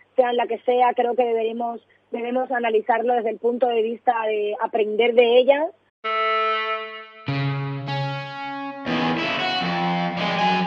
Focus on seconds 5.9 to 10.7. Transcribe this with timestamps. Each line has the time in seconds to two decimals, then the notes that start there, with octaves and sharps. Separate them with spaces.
6.05 A3
7.28 C#3
7.88 C#4
8.87 E2 D#3
9.18 C#3 E4
9.39 F#4
9.61 F2
10.17 G3 G#3
10.39 F#3 G#5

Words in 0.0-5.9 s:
sean la que sea, creo que deberemos debemos analizarlo desde el punto de vista de aprender de ellas,